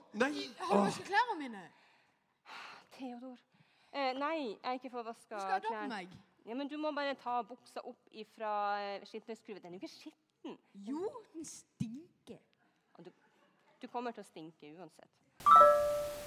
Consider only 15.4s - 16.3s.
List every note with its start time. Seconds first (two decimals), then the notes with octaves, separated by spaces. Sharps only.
15.46 D6
15.51 E6
15.56 F5
15.60 D5